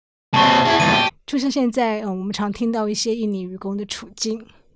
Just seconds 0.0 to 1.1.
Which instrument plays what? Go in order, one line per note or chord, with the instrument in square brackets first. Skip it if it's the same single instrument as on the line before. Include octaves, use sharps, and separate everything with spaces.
[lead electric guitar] A#2 C4 [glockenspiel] A5 C#6
[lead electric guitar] E4 G#4
[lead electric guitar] E2 A#2 [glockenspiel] D#7
[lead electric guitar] G4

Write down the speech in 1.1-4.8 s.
就像现在嗯，我们常听到一些印尼渔工的处境。